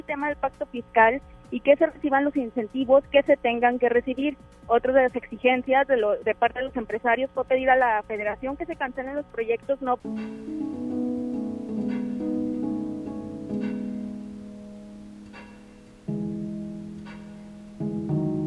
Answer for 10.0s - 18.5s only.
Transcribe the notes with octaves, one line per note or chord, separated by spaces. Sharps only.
A3 C#4
D#4
C#4
B3 D#4
B3 D#4
A3 C#4
A3
G#3 B3
B3 D#4
D#4
A3 C#4
A3 C#4
G#3 B3
E3 G#3
E3 G#3
D#3 F#3